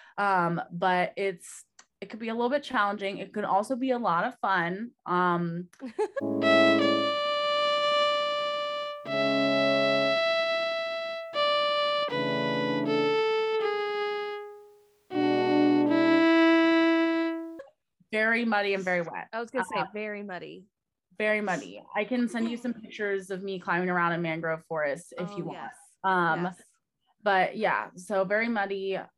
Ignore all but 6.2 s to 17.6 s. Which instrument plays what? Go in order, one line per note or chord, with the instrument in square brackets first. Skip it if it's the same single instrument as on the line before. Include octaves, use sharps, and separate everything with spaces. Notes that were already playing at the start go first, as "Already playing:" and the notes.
Already playing: [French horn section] A2 G#3 C#4 E4
[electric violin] E5
D5
[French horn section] C#3 G#3 C#4 [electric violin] E5
[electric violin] D5
[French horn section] C#3 E3 A3 D4 [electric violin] B4
[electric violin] A4
G#4
[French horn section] B2 G#3 D4 [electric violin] F#4
[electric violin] E4